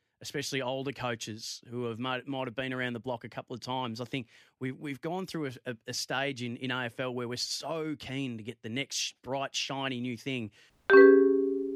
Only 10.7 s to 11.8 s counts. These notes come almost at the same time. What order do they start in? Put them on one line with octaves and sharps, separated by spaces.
G4 C#4 B4 G#4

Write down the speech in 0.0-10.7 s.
especially older coaches who have might, might have been around the block a couple of times. I think we've we've gone through a, a, stage in, in AFL where we're so keen to get the next bright, shiny new thing.